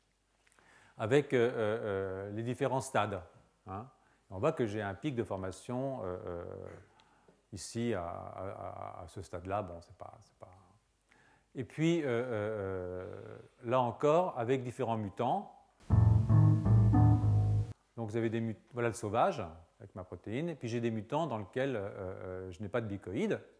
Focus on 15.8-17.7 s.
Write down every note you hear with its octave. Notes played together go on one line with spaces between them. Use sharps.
C2 F2 A2
A2 D3 D#3
A#1 A2 G3
D#2 A2 B3 D4
G#1